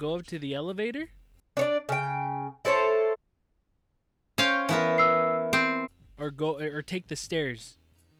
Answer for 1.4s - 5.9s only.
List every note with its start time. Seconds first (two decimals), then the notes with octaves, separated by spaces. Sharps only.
1.57 D4 C#5 D5
1.89 C#3 G5
2.65 E4 A4 C5 C#5
4.38 C#4 C5 C#5 F5 G5
4.69 E3 B3 A#4
4.98 E6 C7
5.53 C4 D7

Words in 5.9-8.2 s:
or go or take the stairs.